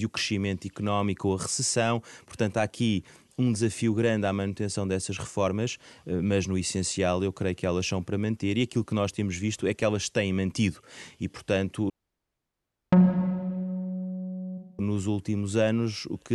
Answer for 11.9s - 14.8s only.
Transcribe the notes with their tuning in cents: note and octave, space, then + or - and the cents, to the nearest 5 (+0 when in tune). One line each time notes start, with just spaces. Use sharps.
F#3 +0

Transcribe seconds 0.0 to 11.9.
e o crescimento económico ou a recessão. Portanto, há aqui um desafio grande à manutenção dessas reformas, eh, mas no essencial eu creio que elas são para manter e aquilo que nós temos visto é que elas têm mantido. E, portanto,